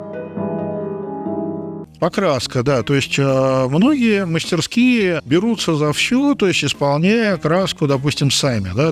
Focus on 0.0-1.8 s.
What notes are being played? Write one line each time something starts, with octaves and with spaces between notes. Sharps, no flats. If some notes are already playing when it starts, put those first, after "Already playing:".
Already playing: G2 E3 G#3 D#5
B4
G2 E3 G#3
D#5
G#4
G4
C#4
D#4
G2 E3 G#3 E4